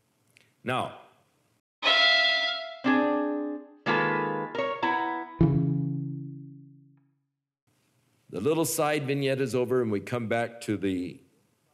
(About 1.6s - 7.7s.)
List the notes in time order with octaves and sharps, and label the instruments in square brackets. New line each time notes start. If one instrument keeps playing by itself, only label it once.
[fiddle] E5 F5
[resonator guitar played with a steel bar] C4 D4 G#4
D#3 G#3 A#3 F4 A4 B4
A#4 C#5
B3 E4 A#5
[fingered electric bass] C#3 E3